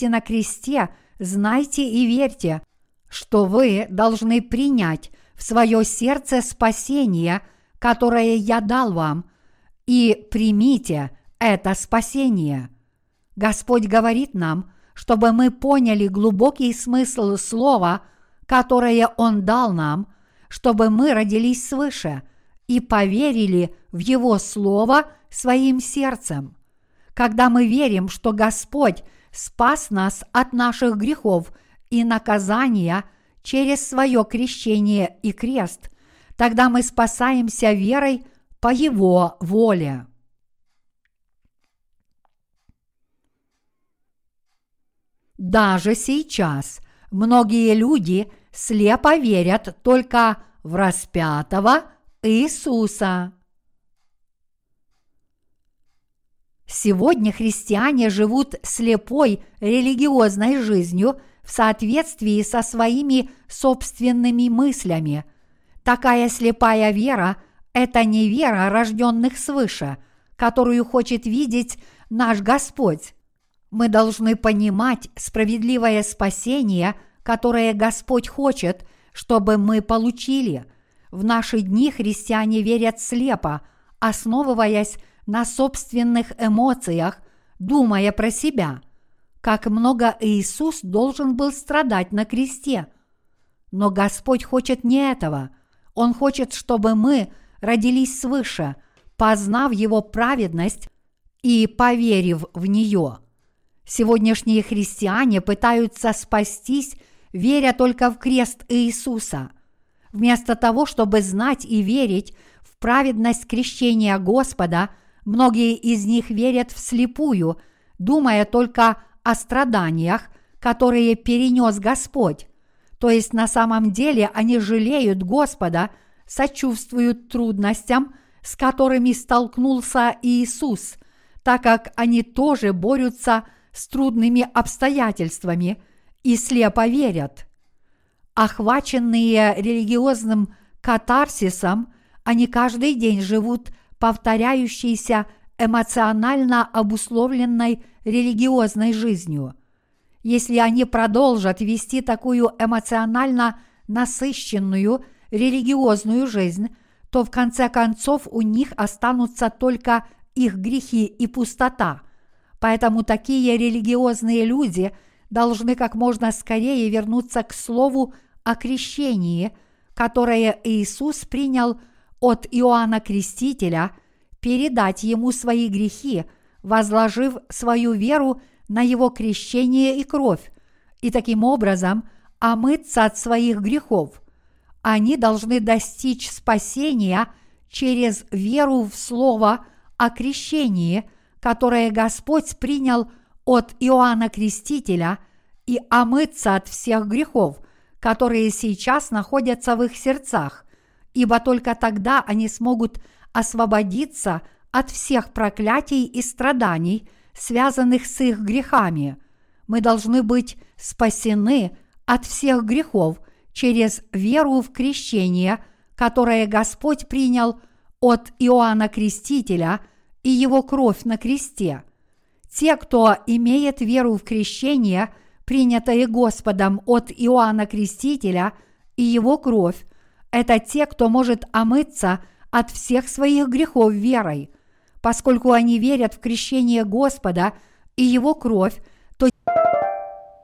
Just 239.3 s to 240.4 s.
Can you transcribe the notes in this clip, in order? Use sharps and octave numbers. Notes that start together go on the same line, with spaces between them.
F5
E5
F5
D5
G5